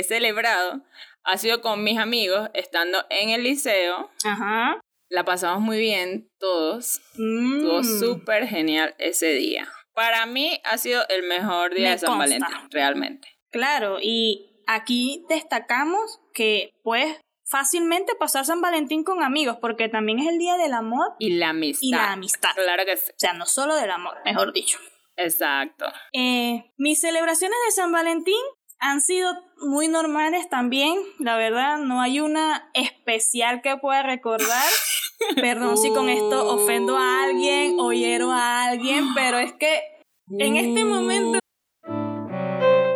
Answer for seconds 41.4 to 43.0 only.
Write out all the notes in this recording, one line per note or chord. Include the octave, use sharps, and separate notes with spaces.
A2 D4 E4
C3 F#3 G3
C5